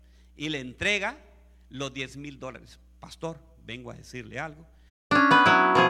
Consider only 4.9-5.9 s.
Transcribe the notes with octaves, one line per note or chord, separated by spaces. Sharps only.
C#4 D4
B3 B4
F#3 E4
B2 F3 G#4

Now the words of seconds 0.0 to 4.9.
y le entrega los 10 mil dólares. Pastor, vengo a decirle algo.